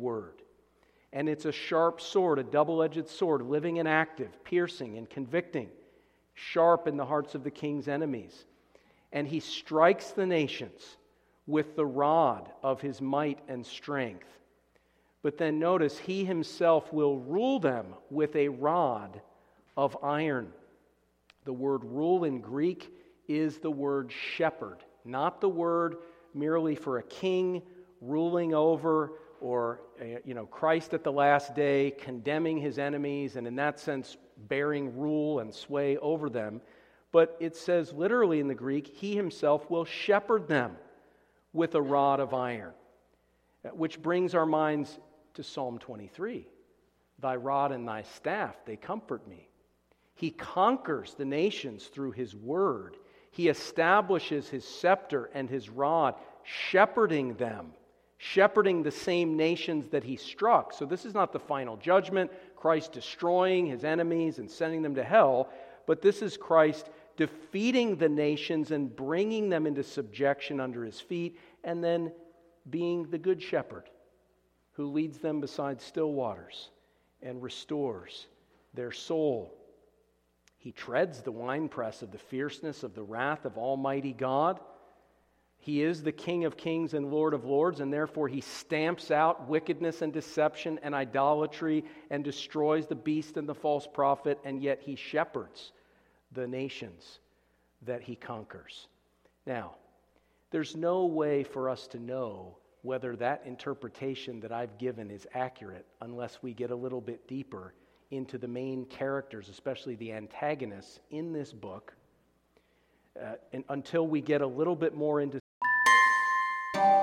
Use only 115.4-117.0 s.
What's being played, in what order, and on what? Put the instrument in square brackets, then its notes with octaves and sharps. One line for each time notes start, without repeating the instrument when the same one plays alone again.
[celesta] B5 A6
[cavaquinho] C6 [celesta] A6 A#6 C7
[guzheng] G3 D#4 D5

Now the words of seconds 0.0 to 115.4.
word. And it's a sharp sword, a double edged sword, living and active, piercing and convicting, sharp in the hearts of the king's enemies. And he strikes the nations with the rod of his might and strength. But then notice, he himself will rule them with a rod of iron. The word rule in Greek is the word shepherd, not the word merely for a king ruling over or uh, you know Christ at the last day condemning his enemies and in that sense bearing rule and sway over them but it says literally in the Greek he himself will shepherd them with a rod of iron which brings our minds to Psalm 23 Thy rod and thy staff, they comfort me. He conquers the nations through his word. He establishes his scepter and his rod, shepherding them, shepherding the same nations that he struck. So, this is not the final judgment, Christ destroying his enemies and sending them to hell, but this is Christ defeating the nations and bringing them into subjection under his feet, and then being the good shepherd who leads them beside still waters and restores their soul. He treads the winepress of the fierceness of the wrath of Almighty God. He is the King of kings and Lord of lords, and therefore he stamps out wickedness and deception and idolatry and destroys the beast and the false prophet, and yet he shepherds the nations that he conquers. Now, there's no way for us to know whether that interpretation that I've given is accurate unless we get a little bit deeper into the main characters, especially the antagonists in this book. uh, and until we get a little bit more into